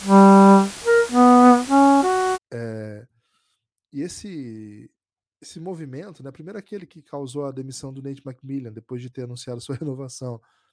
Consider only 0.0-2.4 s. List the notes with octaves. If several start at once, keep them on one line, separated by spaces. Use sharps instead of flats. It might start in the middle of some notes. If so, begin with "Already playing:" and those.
G3
A#4
B3
C#4
F#4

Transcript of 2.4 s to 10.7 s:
É... E esse esse movimento, né? Primeiro aquele que causou a demissão do Nate McMillan depois de ter anunciado sua renovação,